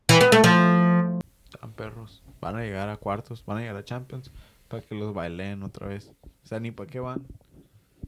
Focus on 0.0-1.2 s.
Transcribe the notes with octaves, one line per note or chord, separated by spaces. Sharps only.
E3
B3
A3
F3